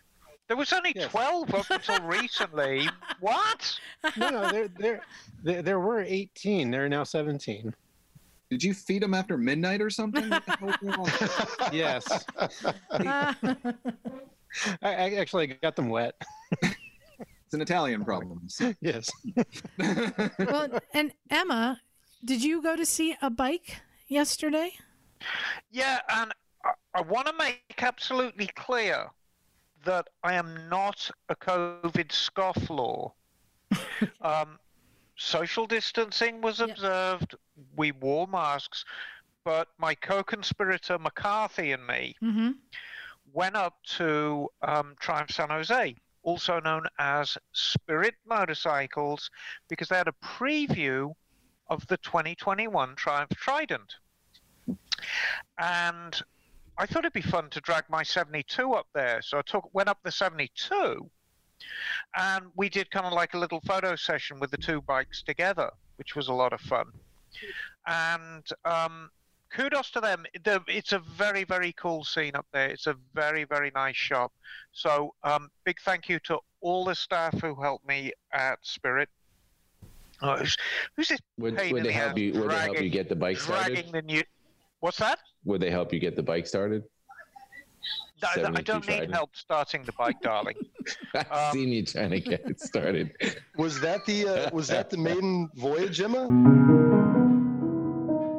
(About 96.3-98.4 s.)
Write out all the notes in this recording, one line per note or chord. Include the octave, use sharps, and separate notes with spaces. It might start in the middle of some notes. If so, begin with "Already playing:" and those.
Already playing: B2
C#3
D#3
G#3
B3
E4
E4
D#4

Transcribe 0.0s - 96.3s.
There was only Yes. 12 up until recently. What? No, no, there there there, there were 18. There are now 17. Did you feed them after midnight or something? What the hell was going on? Yes, I, I actually got them wet. It's an Italian problem. Yes. well, and Emma, did you go to see a bike yesterday? Yeah, and I, I want to make absolutely clear that I am not a COVID scofflaw. um, social distancing was observed. We wore masks, but my co-conspirator McCarthy and me Mm-hmm. went up to um, Triumph San Jose, also known as Spirit Motorcycles, because they had a preview of the 2021 Triumph Trident. And I thought it'd be fun to drag my 72 up there. So I took went up the 72 and we did kind of like a little photo session with the two bikes together, which was a lot of fun. And um, kudos to them. It's a very, very cool scene up there. It's a very, very nice shop. So um, big thank you to all the staff who helped me at Spirit. Oh, who's, who's this Would, would they the help you? Would they help you get the bike started? the new? What's that? Would they help you get the bike started? No, I don't need help starting the bike, darling. I've Um, seen you trying to get it started. Was that the uh, was that the maiden voyage, Emma?